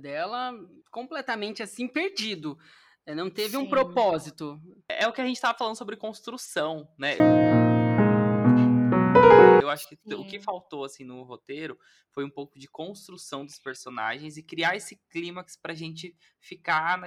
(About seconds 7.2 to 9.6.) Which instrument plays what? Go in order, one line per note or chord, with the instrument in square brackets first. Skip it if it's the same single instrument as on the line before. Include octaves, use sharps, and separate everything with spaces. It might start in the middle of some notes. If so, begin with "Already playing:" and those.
Already playing: [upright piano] A#2 F3 D#4
A#2
G#3
B2
F#3
B4
A#4
G#4
F#3 F#4